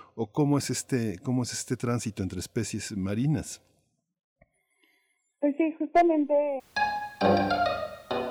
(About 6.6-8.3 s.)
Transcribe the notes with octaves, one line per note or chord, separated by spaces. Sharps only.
G#5
G2 F3 G5
G5
F5
D#5
B2